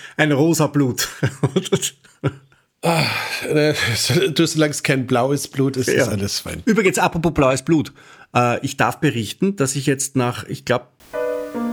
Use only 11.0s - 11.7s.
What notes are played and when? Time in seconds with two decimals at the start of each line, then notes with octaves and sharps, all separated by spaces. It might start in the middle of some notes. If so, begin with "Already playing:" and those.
11.13 D4 B4 D#5
11.54 A#3